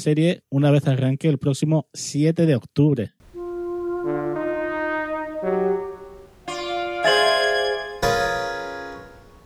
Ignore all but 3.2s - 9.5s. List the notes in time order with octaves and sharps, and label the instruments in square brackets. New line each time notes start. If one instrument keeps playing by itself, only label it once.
[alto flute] F4
[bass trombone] D3
D#4
[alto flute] D#5
[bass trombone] F#3 [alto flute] G4
[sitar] F4 [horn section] D5 F5
[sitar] G#4 C5 [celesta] E5 A6 F#7 [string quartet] G#6
[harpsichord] C#4 F4 G#4 A#4 B4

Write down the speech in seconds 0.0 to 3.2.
serie una vez arranque el próximo 7 de octubre,